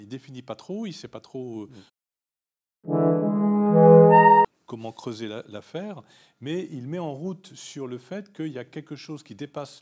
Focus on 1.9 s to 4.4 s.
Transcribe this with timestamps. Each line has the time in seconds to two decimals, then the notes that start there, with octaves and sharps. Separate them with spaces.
2.87 D3 E3 G#3
3.22 G#3
3.69 E3
4.12 A#5